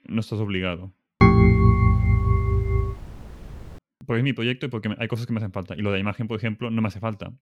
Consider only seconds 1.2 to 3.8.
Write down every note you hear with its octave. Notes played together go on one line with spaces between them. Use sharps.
A#1 F2 A2 G4 C#6 C7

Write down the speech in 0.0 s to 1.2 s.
No estás obligado.